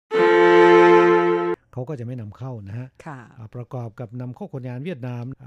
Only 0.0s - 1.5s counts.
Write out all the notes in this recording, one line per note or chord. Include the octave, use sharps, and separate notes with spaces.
F3 A4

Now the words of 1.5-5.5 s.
เขาก็จะไม่นำเข้านะฮะประกอบกับนำเข้าคนงานเวียดนาม